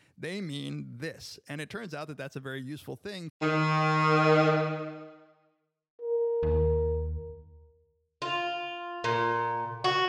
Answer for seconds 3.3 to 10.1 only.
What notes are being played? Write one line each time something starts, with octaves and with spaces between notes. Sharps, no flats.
D#3
A#4
D#2
F4
A#2
F#4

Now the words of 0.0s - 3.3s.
they mean this. And it turns out that that's a very useful thing.